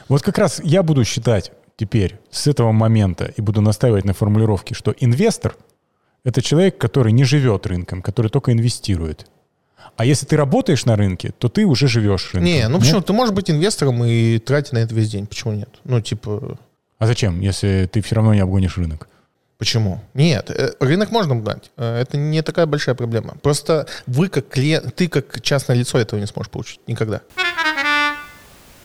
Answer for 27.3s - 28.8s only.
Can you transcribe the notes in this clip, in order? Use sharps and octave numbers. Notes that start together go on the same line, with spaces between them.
F#4
F4
E4
D#4
C#4
D4